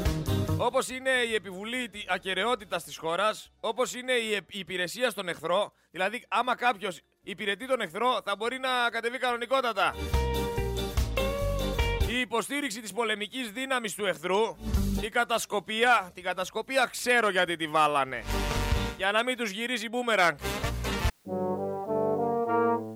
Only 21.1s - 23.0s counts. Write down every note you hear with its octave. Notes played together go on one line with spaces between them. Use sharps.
G2 D3 F#3
G3
G2 D3 A3
A#3
A2 A#3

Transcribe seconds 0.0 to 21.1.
Όπως είναι η επιβουλή ακαιρεότητας της χώρας, όπως είναι η υπηρεσία στον εχθρό, δηλαδή άμα κάποιος υπηρετεί τον εχθρό θα μπορεί να κατεβεί κανονικότατα. Η υποστήριξη της πολεμικής δύναμης του εχθρού, η κατασκοπία, την κατασκοπία ξέρω γιατί τη βάλανε για να μην τους γυρίζει μπούμεραγκ.